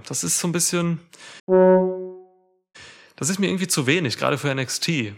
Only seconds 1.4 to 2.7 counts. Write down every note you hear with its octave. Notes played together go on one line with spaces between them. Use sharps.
F#3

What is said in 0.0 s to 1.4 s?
Das ist so ein bisschen,